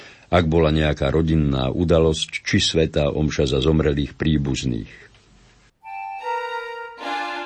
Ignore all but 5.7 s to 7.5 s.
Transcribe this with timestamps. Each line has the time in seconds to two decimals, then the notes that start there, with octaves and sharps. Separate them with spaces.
5.82 G5 A5
6.22 A#4 B4 A#5
7.02 D4 F4 G#5 F#6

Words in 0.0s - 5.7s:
ak bola nejaká rodinná udalosť či svetá omša za zomrelých príbuzných.